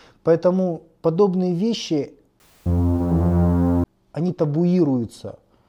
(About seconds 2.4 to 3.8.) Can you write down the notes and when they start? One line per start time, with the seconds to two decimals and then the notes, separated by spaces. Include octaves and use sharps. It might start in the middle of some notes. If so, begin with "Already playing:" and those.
2.66 F2
3.00 F2
3.10 E2
3.20 F2